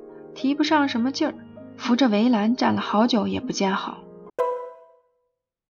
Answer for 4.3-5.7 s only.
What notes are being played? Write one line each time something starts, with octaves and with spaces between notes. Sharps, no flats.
B4 C5 E5 B5